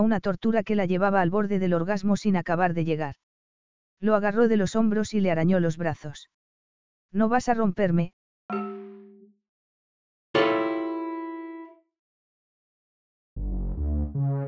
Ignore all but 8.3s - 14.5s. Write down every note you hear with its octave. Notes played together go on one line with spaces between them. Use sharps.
G#3 G4
E4 F4 G4 A4 C#5
G1
F#1
D2
C#3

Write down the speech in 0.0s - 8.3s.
una tortura que la llevaba al borde del orgasmo sin acabar de llegar. Lo agarró de los hombros y le arañó los brazos. No vas a romperme,